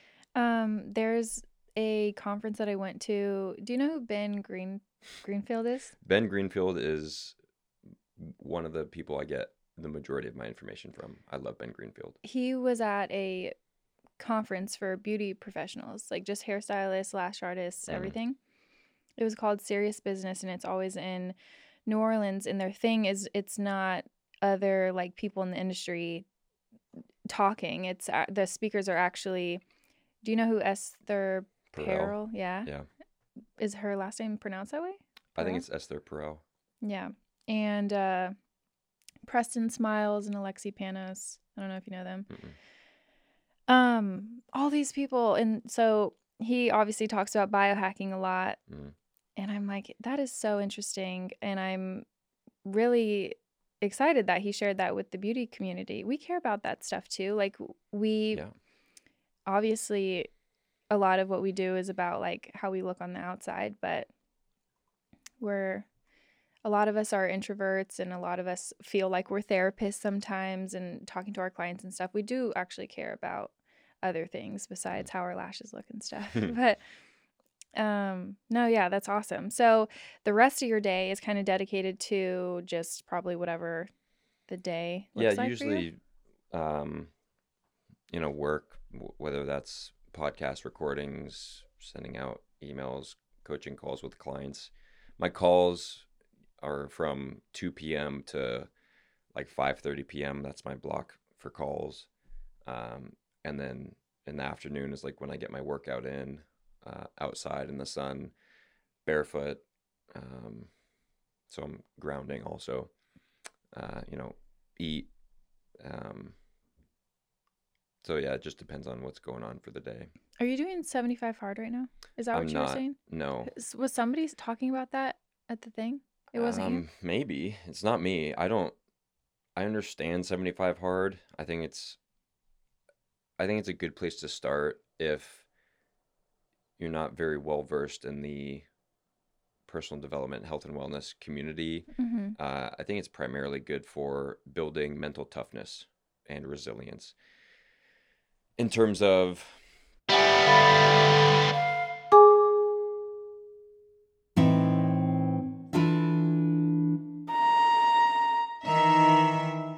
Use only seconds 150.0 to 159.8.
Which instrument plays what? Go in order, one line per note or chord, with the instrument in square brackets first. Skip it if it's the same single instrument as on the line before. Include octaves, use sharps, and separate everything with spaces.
[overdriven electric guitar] G3 B3 [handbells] G4 F#5 G#5 [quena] E5
[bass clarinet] D3 [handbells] F5 B5 A6
[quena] F5
[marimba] G#4 G#5 D6
[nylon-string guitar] A2 E3 C4 D#4 E5
E3 D4 F4 A4 E5
[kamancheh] A#5
[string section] D#3 E3 E5 [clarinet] A#5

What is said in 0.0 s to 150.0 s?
Um, there's a conference that I went to. Do you know who Ben Green Greenfield is? Ben Greenfield is one of the people I get the majority of my information from. I love Ben Greenfield. He was at a conference for beauty professionals, like just hairstylists, lash artists, Mhm. everything. It was called Serious Business and it's always in New Orleans and their thing is it's not other like people in the industry talking. It's a- the speakers are actually Do you know who Esther Perel. Perel? Yeah. Yeah. Is her last name pronounced that way? I think it's Esther Perel. Yeah. And uh Preston Smiles and Alexi Panos. I don't know if you know them. Mm-mm. Um, all these people and so he obviously talks about biohacking a lot. Mm. And I'm like, that is so interesting. And I'm really excited that he shared that with the beauty community. We care about that stuff too. Like we Yeah. obviously a lot of what we do is about like how we look on the outside, but we're a lot of us are introverts and a lot of us feel like we're therapists sometimes and talking to our clients and stuff. We do actually care about other things besides how our lashes look and stuff. but um no, yeah, that's awesome. So the rest of your day is kind of dedicated to just probably whatever the day looks Yeah, like for you? usually, um, you know, work, w- whether that's podcast recordings, sending out emails, coaching calls with clients. My calls are from 2 p.m. to like 5:30 p.m. That's my block for calls. Um, and then in the afternoon is like when I get my workout in uh, outside in the sun, barefoot. Um, so I'm grounding also. Uh, you know, eat. Um, so yeah, it just depends on what's going on for the day. Are you doing 75 hard right now? Is that I'm what you were not. saying? No, Was somebody talking about that at the thing? It wasn't um, maybe it's not me. I don't. I understand 75 hard. I think it's. I think it's a good place to start if you're not very well versed in the personal development, health and wellness community. hmm Uh, I think it's primarily good for building mental toughness and resilience. In terms of,